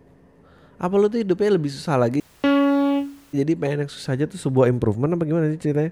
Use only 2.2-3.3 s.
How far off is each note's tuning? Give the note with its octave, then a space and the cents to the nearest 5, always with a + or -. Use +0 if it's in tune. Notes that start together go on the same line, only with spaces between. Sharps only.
C#4 +20